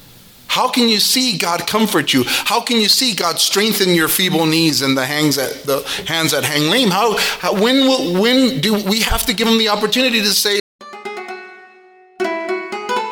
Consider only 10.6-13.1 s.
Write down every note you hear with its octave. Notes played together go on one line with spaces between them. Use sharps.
D5
G#4
G#4
F#4
F#4
F#4
E4
F#4
G#4
B4
A4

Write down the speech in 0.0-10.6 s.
How can you see God comfort you? How can you see God strengthen your feeble knees and the the hands that hang lame? How, how when will, when do we have to give him the opportunity to say